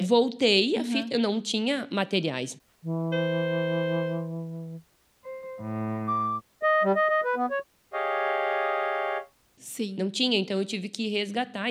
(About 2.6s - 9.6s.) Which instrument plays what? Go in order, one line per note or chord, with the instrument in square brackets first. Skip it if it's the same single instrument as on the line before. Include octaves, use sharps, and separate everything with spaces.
[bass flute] E3
[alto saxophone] C5
[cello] C5
A2
[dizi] D6
[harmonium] D#5
G3
D#5
D#5
B4
B3
C#5
[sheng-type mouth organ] G4 G#4 C#5 D#5 F5